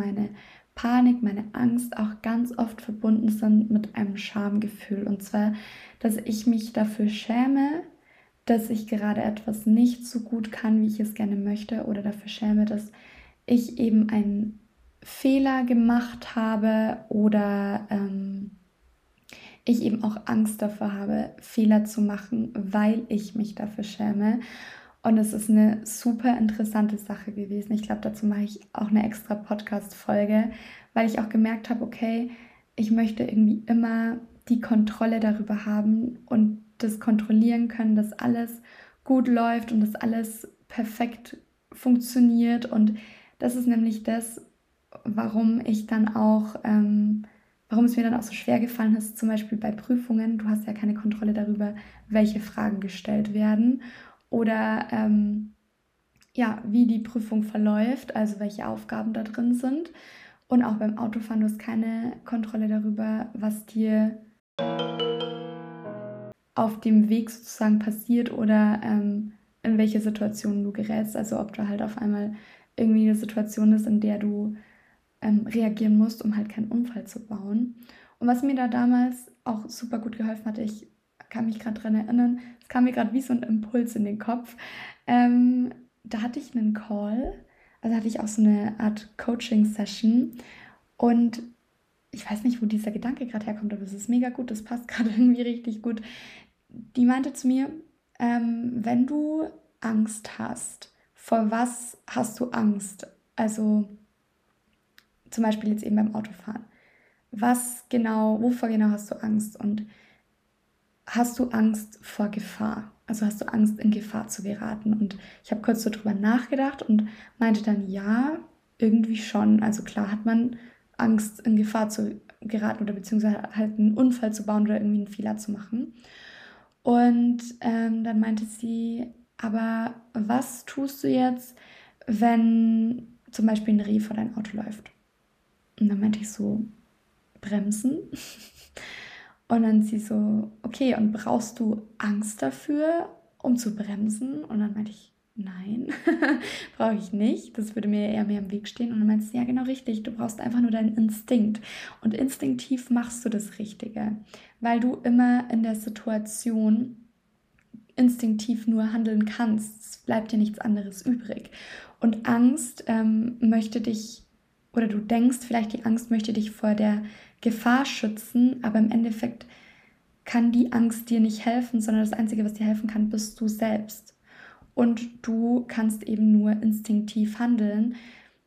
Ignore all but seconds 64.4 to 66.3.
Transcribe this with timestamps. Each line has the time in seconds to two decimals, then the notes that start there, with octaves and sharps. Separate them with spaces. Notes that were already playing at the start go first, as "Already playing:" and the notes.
64.59 E3 A#3 E4 C#5
64.79 B4
65.00 A#4
65.20 B4
65.84 B2 G#3 D#4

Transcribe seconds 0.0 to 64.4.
meine Panik, meine Angst auch ganz oft verbunden sind mit einem Schamgefühl. Und zwar, dass ich mich dafür schäme, dass ich gerade etwas nicht so gut kann, wie ich es gerne möchte, oder dafür schäme, dass ich eben einen Fehler gemacht habe oder ähm, ich eben auch Angst davor habe, Fehler zu machen, weil ich mich dafür schäme. Und es ist eine super interessante Sache gewesen. Ich glaube, dazu mache ich auch eine extra Podcast-Folge, weil ich auch gemerkt habe, okay, ich möchte irgendwie immer die Kontrolle darüber haben und das kontrollieren können, dass alles gut läuft und dass alles perfekt funktioniert. Und das ist nämlich das, warum ich dann auch, ähm, warum es mir dann auch so schwer gefallen ist, zum Beispiel bei Prüfungen, du hast ja keine Kontrolle darüber, welche Fragen gestellt werden oder ähm, ja, wie die Prüfung verläuft, also welche Aufgaben da drin sind. Und auch beim Autofahren, du hast keine Kontrolle darüber, was dir